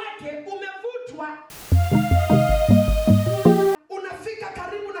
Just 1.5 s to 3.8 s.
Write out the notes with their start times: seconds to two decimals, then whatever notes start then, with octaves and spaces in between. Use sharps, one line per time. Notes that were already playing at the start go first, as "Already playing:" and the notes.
1.72 F2 F5
1.92 C3 D#3 G#3 D#4
2.10 F2 D#5
2.30 C3 D#3 G#3 D#4
2.49 G#1
2.69 G#2 G3 A#3
2.88 G#1
3.07 G#2 G3 A#3
3.26 A#2 G4
3.45 F3 A#3 F4 G#4